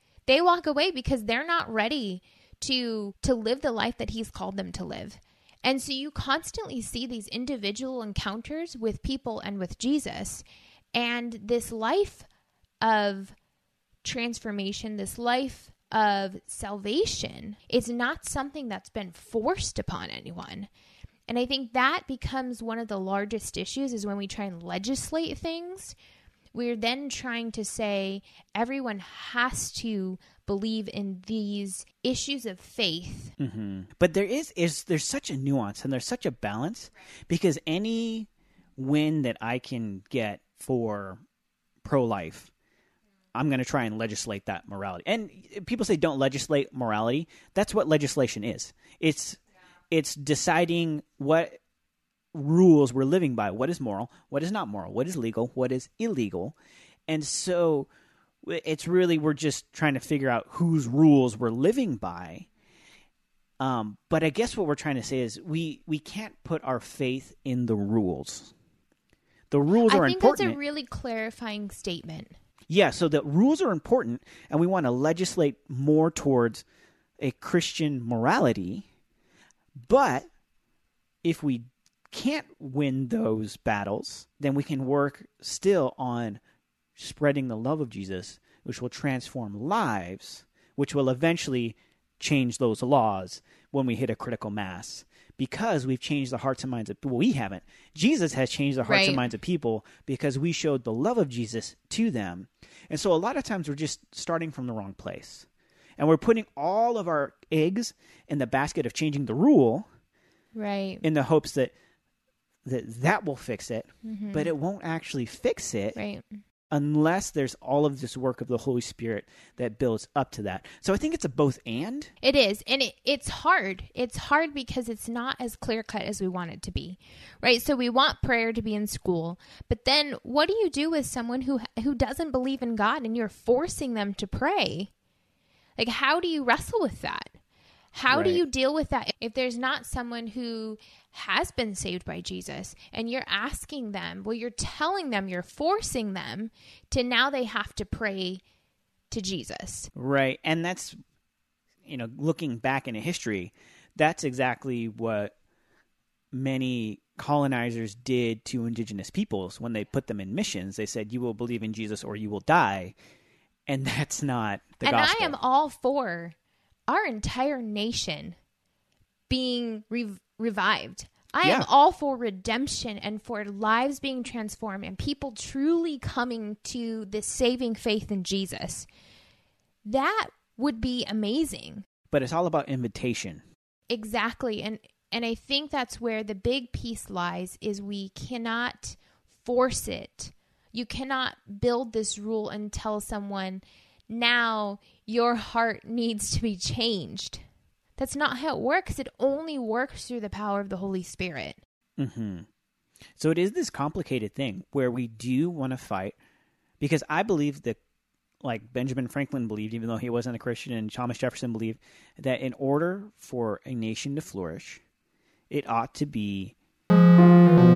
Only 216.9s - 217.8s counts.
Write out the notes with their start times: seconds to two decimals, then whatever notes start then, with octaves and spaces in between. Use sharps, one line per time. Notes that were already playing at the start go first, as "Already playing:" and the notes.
Already playing: F3 G#3
217.18 F4
217.47 E3
217.57 B2 F3